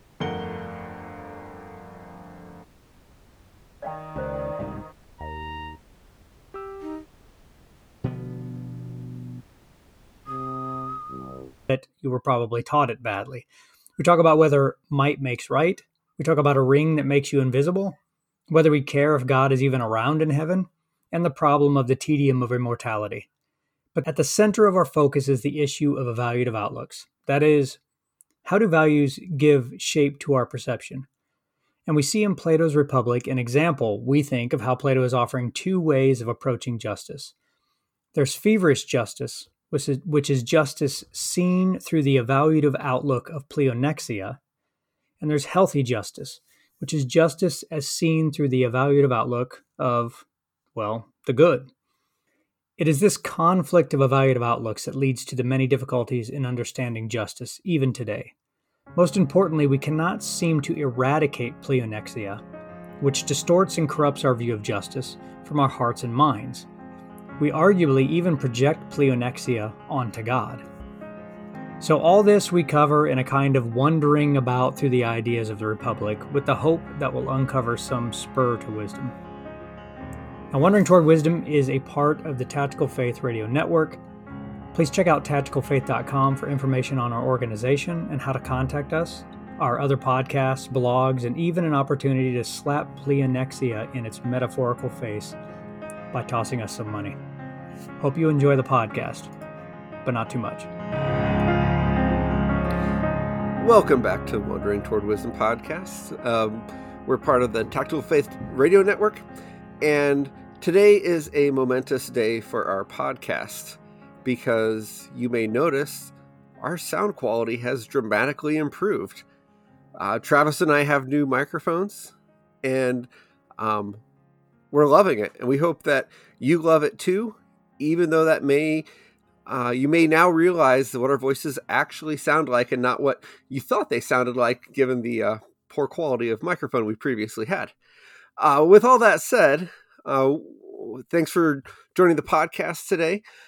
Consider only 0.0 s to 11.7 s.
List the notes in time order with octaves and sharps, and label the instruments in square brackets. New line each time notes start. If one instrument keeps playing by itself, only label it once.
[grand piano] G1 F2 A3 A#4 F#5 G7
[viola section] D#3 [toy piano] D5 F5 G5
[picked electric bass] C#2 [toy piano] C#4 C5 [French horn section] A#4 D5
[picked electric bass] G1 C2 G#2 [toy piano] F5
[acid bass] D#2 [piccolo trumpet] A#5
[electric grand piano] G4 E6
[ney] D#4
[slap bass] B2 D3 F3 B3
[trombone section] C3 [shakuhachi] D#6
[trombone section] C2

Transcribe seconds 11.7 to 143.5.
it, you were probably taught it badly. We talk about whether might makes right. We talk about a ring that makes you invisible, whether we care if God is even around in heaven, and the problem of the tedium of immortality. But at the center of our focus is the issue of evaluative outlooks. That is, how do values give shape to our perception? And we see in Plato's Republic an example, we think, of how Plato is offering two ways of approaching justice. There's feverish justice, which is, which is justice seen through the evaluative outlook of pleonexia, and there's healthy justice, which is justice as seen through the evaluative outlook of, well, the good. It is this conflict of evaluative outlooks that leads to the many difficulties in understanding justice, even today. Most importantly, we cannot seem to eradicate pleonexia, which distorts and corrupts our view of justice, from our hearts and minds. We arguably even project pleonexia onto God. So, all this we cover in a kind of wandering about through the ideas of the Republic with the hope that will uncover some spur to wisdom. Now, Wandering Toward Wisdom is a part of the Tactical Faith Radio Network. Please check out tacticalfaith.com for information on our organization and how to contact us, our other podcasts, blogs, and even an opportunity to slap pleonexia in its metaphorical face by tossing us some money. Hope you enjoy the podcast, but not too much. Welcome back to Wandering Toward Wisdom podcast. Um, we're part of the Tactical Faith Radio Network. And today is a momentous day for our podcast because you may notice our sound quality has dramatically improved. Uh, Travis and I have new microphones, and um, we're loving it. And we hope that you love it too, even though that may. Uh, you may now realize what our voices actually sound like and not what you thought they sounded like given the uh, poor quality of microphone we previously had. Uh, with all that said, uh, thanks for joining the podcast today.